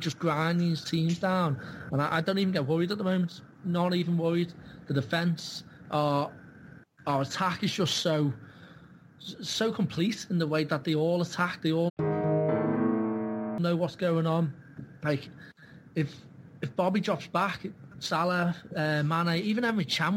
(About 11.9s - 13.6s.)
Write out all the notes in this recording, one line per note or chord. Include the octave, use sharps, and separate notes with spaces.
G#2 D#3 G#3
D#3
A2 A3 B3
A2 A3